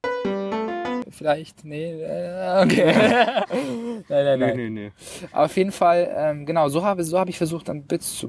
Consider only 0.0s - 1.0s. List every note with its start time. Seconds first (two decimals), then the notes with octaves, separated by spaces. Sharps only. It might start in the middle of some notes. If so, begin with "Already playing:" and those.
0.04 B4
0.25 G3
0.52 A3
0.68 F4
0.85 B3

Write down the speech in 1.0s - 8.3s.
Vielleicht? Nee, äh, okay. nein, nein, Nee, nein. nee, nee. Aber auf jeden Fall, ähm, genau, so habe so hab ich versucht, dann Bits zu